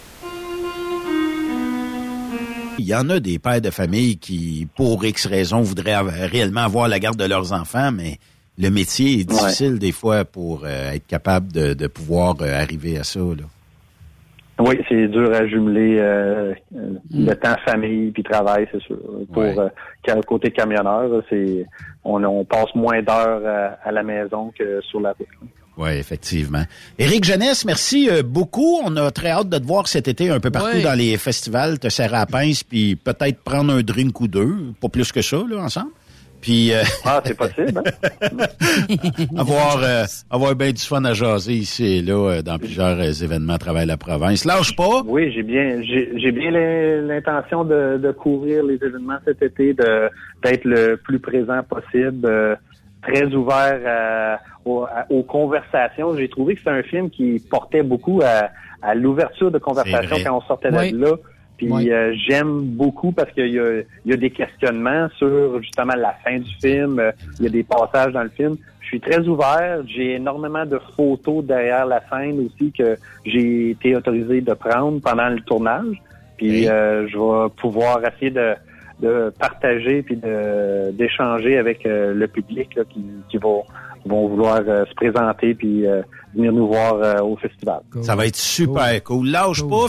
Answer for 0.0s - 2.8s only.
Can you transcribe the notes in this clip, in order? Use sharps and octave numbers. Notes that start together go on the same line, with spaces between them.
F4
F4
D#4
B3
A#3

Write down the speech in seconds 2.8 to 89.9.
Il y en a des pères de famille qui, pour X raisons, voudraient av- réellement avoir la garde de leurs enfants, mais le métier est difficile des fois pour euh, être capable de, de pouvoir euh, arriver à ça. Là. Oui, c'est dur à jumeler euh, euh, Mm. le temps famille puis travail, c'est sûr. Pour euh, ca- côté camionneur, c'est on, on passe moins d'heures à, à la maison que sur la route. Oui, effectivement. Éric Jeunesse, merci euh, beaucoup. On a très hâte de te voir cet été un peu partout Ouais. dans les festivals, te serrer à la pince, puis peut-être prendre un drink ou deux, pas plus que ça, là, ensemble. Puis euh, Ah, c'est possible. hein? avoir euh, avoir bien du fun à jaser ici et là euh, dans plusieurs euh, événements à travers la province. Lâche pas. Oui, j'ai bien j'ai j'ai bien l'in- l'intention de, de couvrir les événements cet été, de d'être le plus présent possible, euh, très ouvert à- aux, aux conversations. J'ai trouvé que c'est un film qui portait beaucoup à, à l'ouverture de conversation vrai. quand on sortait Oui. de là. Puis euh, j'aime beaucoup parce qu'il y a, y a des questionnements sur justement la fin du film. Euh, Il y a des passages dans le film. Je suis très ouvert. J'ai énormément de photos derrière la scène aussi que j'ai été autorisé de prendre pendant le tournage. Puis euh, je vais pouvoir essayer de, de partager puis d'échanger avec euh, le public là, qui, qui va vont vouloir euh, se présenter puis euh, venir nous voir euh, au festival. Ça va être super cool. Lâche pas.